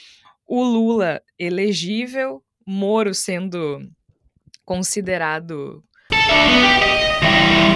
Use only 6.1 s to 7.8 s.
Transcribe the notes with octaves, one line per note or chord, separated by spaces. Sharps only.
A4
D4 E5
B3
G4
D#5
E3 G3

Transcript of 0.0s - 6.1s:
o Lula elegível, Moro sendo considerado